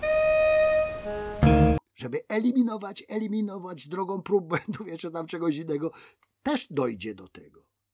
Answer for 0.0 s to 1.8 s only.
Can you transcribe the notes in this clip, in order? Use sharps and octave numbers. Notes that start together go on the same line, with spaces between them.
D#5
G#3
D2 D#3 A#3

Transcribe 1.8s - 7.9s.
żeby eliminować, eliminować drogą prób błędów, jeszcze tam czegoś innego. Też dojdzie do tego.